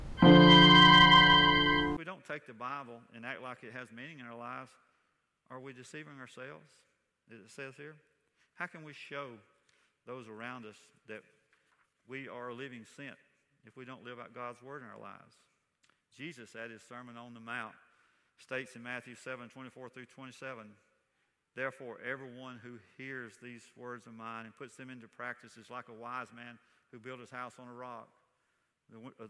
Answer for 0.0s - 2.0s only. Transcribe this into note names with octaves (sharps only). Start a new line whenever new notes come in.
D3 F3 B5 C6 G6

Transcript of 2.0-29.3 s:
we don't take the Bible and act like it has meaning in our lives, are we deceiving ourselves? It says here. How can we show those around us that we are a living sent if we don't live out God's word in our lives? Jesus, at his Sermon on the Mount, states in Matthew 7 24 through 27 Therefore, everyone who hears these words of mine and puts them into practice is like a wise man who built his house on a rock. The,